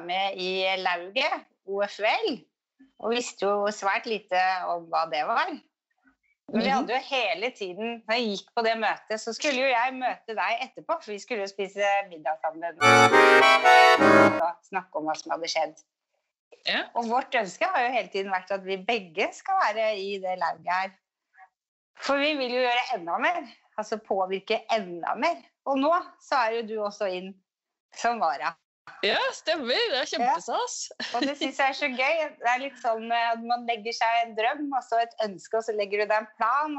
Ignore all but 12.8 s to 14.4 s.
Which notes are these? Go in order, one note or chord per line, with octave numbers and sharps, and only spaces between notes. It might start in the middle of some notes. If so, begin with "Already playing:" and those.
A#2 C#4 A4 F#5 D6 F#6
C4 D#4 G4 G#4 A#4 C5
E5 G5 B5 C#6
F#4 A4 B4 E5 F#5 A#5
A2 D#3 G3 G#3 C#4 D#4